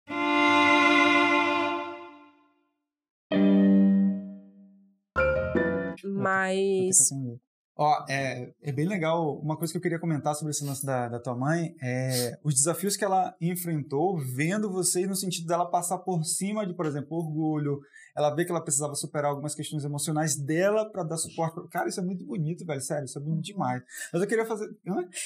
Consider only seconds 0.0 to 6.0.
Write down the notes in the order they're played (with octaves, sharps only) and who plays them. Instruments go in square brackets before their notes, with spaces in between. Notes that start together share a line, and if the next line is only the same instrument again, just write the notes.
[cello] D4 F4
[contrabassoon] G2 [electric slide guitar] G3 D5 D#5
[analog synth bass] D2 [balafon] C5 C6 [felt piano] E6 F6 D7
[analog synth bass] F1 [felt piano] D#5
[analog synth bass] F#2 [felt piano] E3 B4 A6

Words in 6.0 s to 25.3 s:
Mas Ó, é, é bem legal. Uma coisa que eu queria comentar sobre esse lance da, da tua mãe é os desafios que ela enfrentou vendo vocês no sentido dela passar por cima de, por exemplo, orgulho. Ela vê que ela precisava superar algumas questões emocionais dela para dar suporte. Cara, isso é muito bonito, velho. Sério, isso é bonito demais. Mas eu queria fazer. Hã?